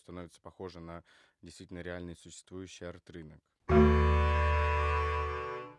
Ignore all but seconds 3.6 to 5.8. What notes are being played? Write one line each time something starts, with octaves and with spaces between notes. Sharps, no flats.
D#2 B2 D3 A3 F#4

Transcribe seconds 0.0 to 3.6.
становится похоже на действительно реальный существующий арт-рынок.